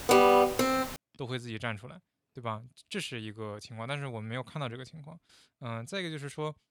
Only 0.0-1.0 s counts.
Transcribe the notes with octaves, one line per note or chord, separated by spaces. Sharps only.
G3 B3
C4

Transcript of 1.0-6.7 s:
都会自己站出来，对吧？这是一个情况，但是我们没有看到这个情况。嗯、再一个就是说，